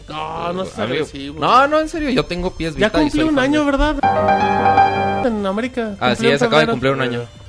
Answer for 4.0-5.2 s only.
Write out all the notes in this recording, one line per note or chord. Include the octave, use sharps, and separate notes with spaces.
G2 G5
D#5
G3
G5
G3 G#5
G#5
G2
G5
G2 G5
G3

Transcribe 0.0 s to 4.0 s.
No, no mí- agresivo. No, no, en serio, yo tengo PS Vita. Ya y cumplió soy un fan año, de- ¿verdad?